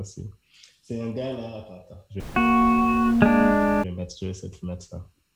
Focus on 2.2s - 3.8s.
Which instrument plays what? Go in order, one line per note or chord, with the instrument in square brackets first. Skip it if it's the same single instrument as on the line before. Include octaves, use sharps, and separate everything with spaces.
[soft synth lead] A#3 [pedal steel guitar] F#4
[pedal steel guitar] G#3 D4